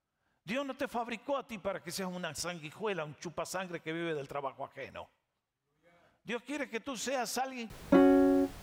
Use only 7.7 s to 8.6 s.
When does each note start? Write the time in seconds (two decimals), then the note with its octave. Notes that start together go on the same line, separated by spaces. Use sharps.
7.92 C#4 F#4